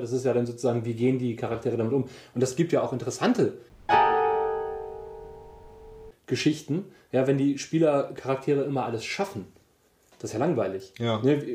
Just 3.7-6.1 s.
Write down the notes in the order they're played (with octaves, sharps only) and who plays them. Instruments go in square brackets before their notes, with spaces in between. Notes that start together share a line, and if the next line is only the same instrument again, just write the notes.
[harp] G4 A4 A#4 D#5 F#5 G#5